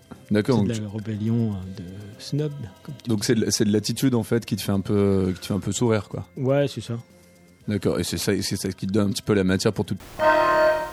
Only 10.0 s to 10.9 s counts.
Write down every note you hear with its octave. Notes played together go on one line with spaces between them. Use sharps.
D#4 F4 D#5 E5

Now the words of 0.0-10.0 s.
D'accord. C'est Donc, de tu- la rébellion euh, de snob. Comme tu donc dis. c'est de, c'est de l'attitude en fait qui te fait un peu, qui te fait un peu sourire quoi. Ouais, c'est ça. D'accord. Et c'est ça, c'est ça qui te donne un petit peu la matière pour toutes